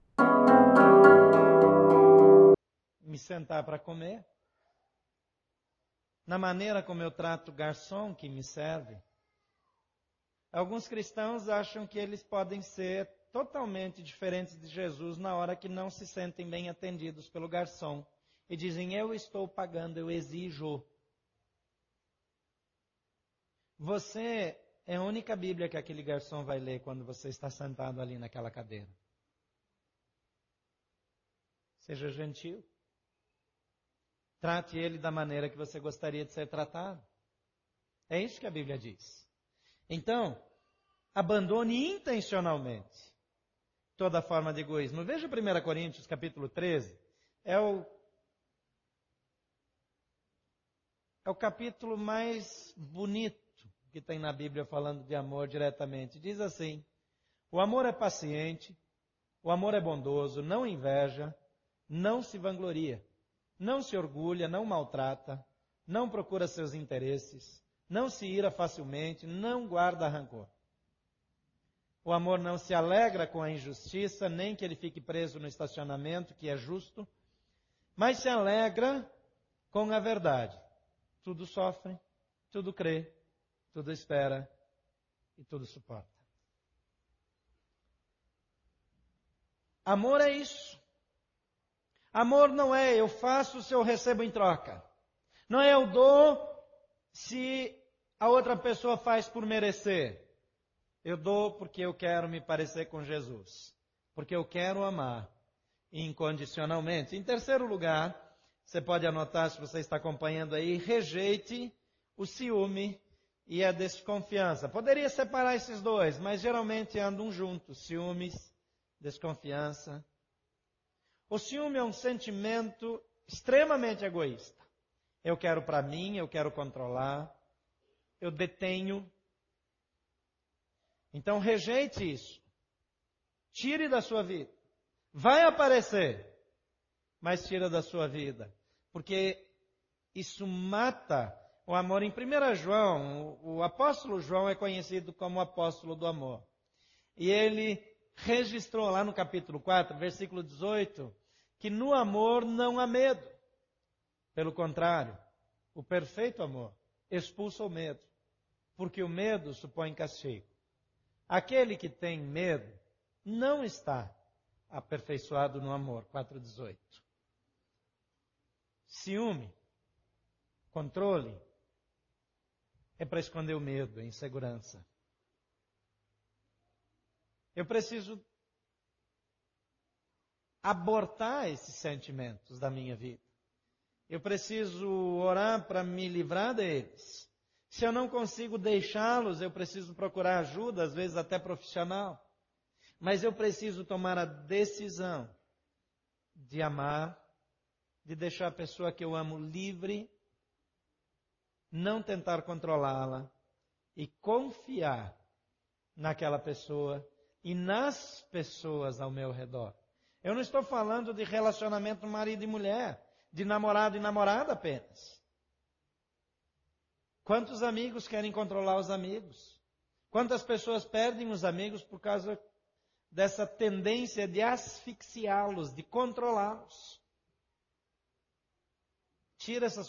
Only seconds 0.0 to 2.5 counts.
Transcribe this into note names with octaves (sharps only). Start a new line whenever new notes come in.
E3 G#3 B3 C#4
G#2 C4
E3 G3 C#4
G#2 C#4
E3 G3
G2
E3 G3
G2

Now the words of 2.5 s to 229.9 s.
me sentar para comer, na maneira como eu trato o garçom que me serve. Alguns cristãos acham que eles podem ser totalmente diferentes de Jesus na hora que não se sentem bem atendidos pelo garçom e dizem: Eu estou pagando, eu exijo. Você é a única Bíblia que aquele garçom vai ler quando você está sentado ali naquela cadeira. Seja gentil. Trate ele da maneira que você gostaria de ser tratado. É isso que a Bíblia diz. Então, abandone intencionalmente toda forma de egoísmo. Veja 1 Coríntios capítulo 13. É o, é o capítulo mais bonito que tem na Bíblia falando de amor diretamente. Diz assim: O amor é paciente, o amor é bondoso, não inveja, não se vangloria, não se orgulha, não maltrata, não procura seus interesses, não se ira facilmente, não guarda rancor. O amor não se alegra com a injustiça, nem que ele fique preso no estacionamento, que é justo, mas se alegra com a verdade. Tudo sofre, tudo crê, tudo espera e tudo suporta. Amor é isso. Amor não é eu faço se eu recebo em troca. Não é eu dou se a outra pessoa faz por merecer. Eu dou porque eu quero me parecer com Jesus. Porque eu quero amar incondicionalmente. Em terceiro lugar, você pode anotar se você está acompanhando aí, rejeite o ciúme e a desconfiança. Poderia separar esses dois, mas geralmente andam juntos. Ciúmes, desconfiança. O ciúme é um sentimento extremamente egoísta. Eu quero para mim, eu quero controlar, eu detenho. Então rejeite isso. Tire da sua vida. Vai aparecer, mas tira da sua vida. Porque isso mata o amor. Em 1 João, o apóstolo João é conhecido como o apóstolo do amor. E ele registrou lá no capítulo 4, versículo 18, que no amor não há medo. Pelo contrário, o perfeito amor expulsa o medo, porque o medo supõe castigo. Aquele que tem medo não está aperfeiçoado no amor. 4,18. ciúme, controle, é para esconder o medo, a insegurança. Eu preciso abortar esses sentimentos da minha vida. Eu preciso orar para me livrar deles. Se eu não consigo deixá-los, eu preciso procurar ajuda, às vezes até profissional. Mas eu preciso tomar a decisão de amar, de deixar a pessoa que eu amo livre, não tentar controlá-la e confiar naquela pessoa e nas pessoas ao meu redor. Eu não estou falando de relacionamento marido e mulher, de namorado e namorada apenas. Quantos amigos querem controlar os amigos? Quantas pessoas perdem os amigos por causa dessa tendência de asfixiá-los, de controlá-los? Tira essas